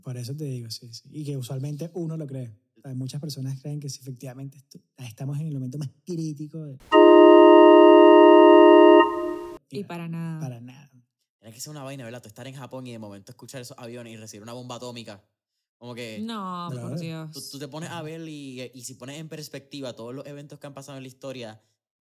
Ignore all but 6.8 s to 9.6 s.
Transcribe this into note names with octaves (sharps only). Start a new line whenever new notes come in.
D#4 F4 G#4 D#5 A#5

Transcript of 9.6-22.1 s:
y para nada. Para nada. Tiene que ser una vaina, ¿verdad? Tú estar en Japón y de momento escuchar esos aviones y recibir una bomba atómica. Como que. No, por Dios. Tú, te pones a ver y, y si pones en perspectiva todos los eventos que han pasado en la historia,